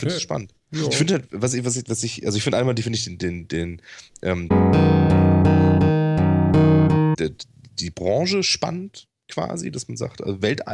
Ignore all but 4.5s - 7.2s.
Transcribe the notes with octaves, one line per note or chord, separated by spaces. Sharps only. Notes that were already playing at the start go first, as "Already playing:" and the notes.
Already playing: F#2 G#3 B3
D#3
F#2
D#3
D#3
F#2
D#3
D#3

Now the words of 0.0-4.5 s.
finde Okay. das spannend. Ja. Ich finde halt, was ich, was ich, was ich, also ich finde einmal, die finde ich den, den, den, ähm,